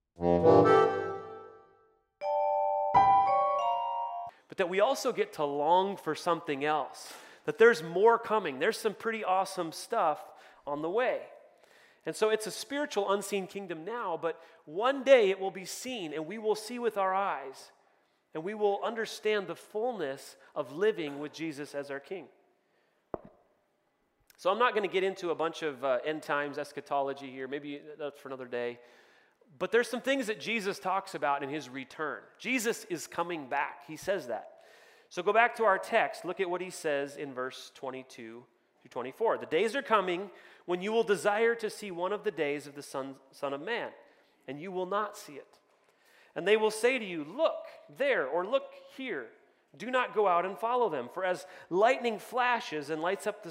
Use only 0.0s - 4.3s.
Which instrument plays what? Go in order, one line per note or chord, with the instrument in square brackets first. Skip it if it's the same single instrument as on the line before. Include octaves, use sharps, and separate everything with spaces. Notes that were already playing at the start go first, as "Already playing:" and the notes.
[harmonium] F2
G2 A#2 E3
G4 A4
[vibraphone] D5 G5 A5
[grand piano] G5 B5
[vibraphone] C#5 D5 C#6
F5 A#5